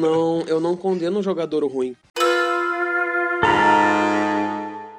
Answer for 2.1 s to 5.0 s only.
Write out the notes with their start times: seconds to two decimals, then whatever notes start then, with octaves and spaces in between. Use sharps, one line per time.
2.16 F4 B4 E6
3.43 G#2 A4 A#5 B5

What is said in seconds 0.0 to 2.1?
não, eu não condeno um jogador ruim,